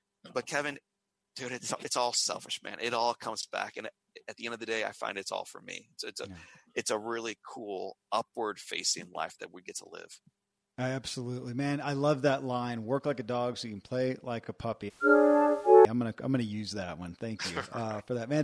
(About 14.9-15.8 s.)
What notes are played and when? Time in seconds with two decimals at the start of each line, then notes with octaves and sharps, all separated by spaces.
15.02 D4 G#4 C#5 F6
15.33 A5
15.64 F#4 A4 C#5 G#5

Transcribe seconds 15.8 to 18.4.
I'm gonna I'm gonna use that one. Thank you uh, for that, man.